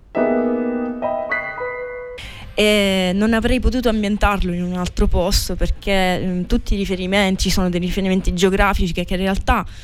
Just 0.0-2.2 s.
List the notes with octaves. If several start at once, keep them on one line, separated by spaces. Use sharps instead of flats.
A#3 B3 D#4 G4 G#4 E5
D#5 E5 G5 B5
C#6 D#6 F#6 B6 C7
B4 B5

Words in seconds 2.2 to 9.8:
E non avrei potuto ambientarlo in un altro posto perché mm, tutti i riferimenti, sono dei riferimenti geografici che, che in realtà